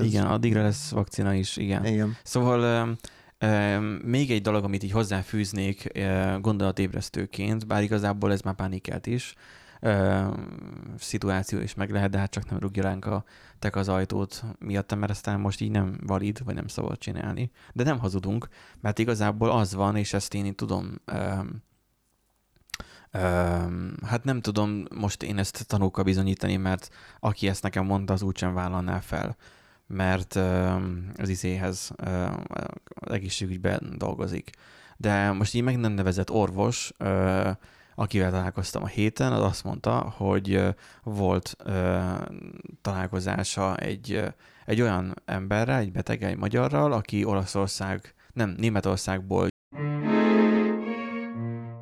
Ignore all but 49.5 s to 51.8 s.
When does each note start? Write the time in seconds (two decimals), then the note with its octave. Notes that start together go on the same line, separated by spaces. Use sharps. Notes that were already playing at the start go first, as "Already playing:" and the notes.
49.72 D3
50.05 A3 C4 D#4 F4 G#4 A4
50.79 A#3 C#5
51.33 A#2